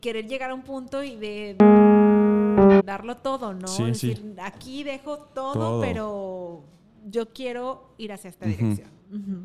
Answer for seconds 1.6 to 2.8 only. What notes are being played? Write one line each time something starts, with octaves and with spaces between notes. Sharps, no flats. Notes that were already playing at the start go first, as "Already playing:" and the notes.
Already playing: G#3 A#3
G3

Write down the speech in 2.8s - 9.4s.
darlo todo, ¿no? Sí, sí. Decir, aquí dejo todo, Todo. pero yo quiero ir hacia esta dirección.